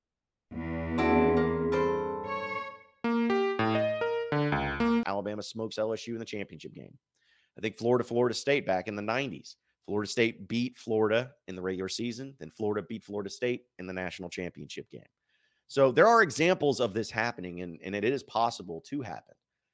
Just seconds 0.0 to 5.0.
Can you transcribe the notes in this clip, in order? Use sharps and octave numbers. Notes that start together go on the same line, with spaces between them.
E2
C4 D4 E4 F#4 G#4
A#3
G2 A4 C5
C#5
A#3
G4
A2
D#5
A#4
D3
C#2
A#3